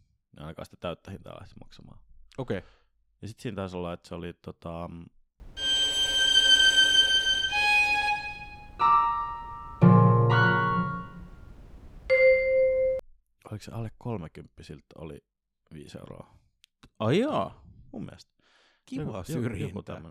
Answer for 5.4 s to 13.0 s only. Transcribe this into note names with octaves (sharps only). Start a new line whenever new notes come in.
G6
G#5
A#5 D6 E6
A#2 C#3 F3
A#5 B5 C#6 F6 F#6
C5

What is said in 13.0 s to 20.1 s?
oliko se alle 30 siltä oli 5 euroa. Ai jaa. Mun mielestä. Kiva syrjintä.